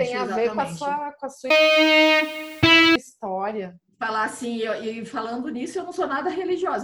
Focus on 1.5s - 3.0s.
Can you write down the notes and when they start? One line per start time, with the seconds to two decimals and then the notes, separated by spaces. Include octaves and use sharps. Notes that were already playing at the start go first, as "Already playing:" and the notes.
Already playing: D#4
2.63 E4